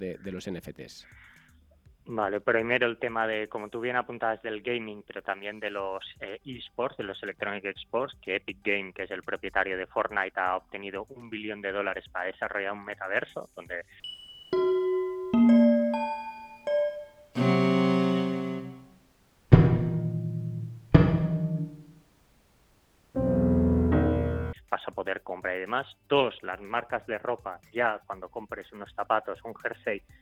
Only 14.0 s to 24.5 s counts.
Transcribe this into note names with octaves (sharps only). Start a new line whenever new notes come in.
F#7
F#4
A#3
D5
A5
D5
C3 F#3
G2 A#2 D#3 E3
D#3 E3 F#3 D4
B1 E2 C4
G#1